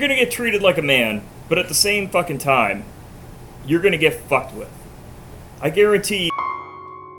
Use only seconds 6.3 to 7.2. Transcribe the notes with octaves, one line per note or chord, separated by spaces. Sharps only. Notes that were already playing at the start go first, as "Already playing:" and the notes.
Already playing: C#6
C6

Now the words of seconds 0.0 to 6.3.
gonna get treated like a man, but at the same fucking time, you're gonna get fucked with. I guarantee